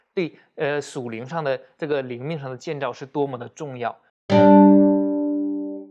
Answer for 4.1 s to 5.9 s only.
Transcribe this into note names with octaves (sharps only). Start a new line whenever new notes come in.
G3 D4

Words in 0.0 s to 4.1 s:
对呃属灵上的这个灵命上的建造是多么的重要。